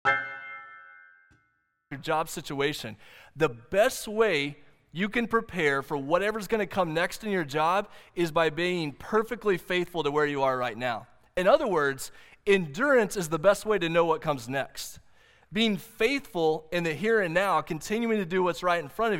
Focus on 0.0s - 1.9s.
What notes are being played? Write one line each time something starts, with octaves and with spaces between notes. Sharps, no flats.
E6 F#6 G6 A6 C7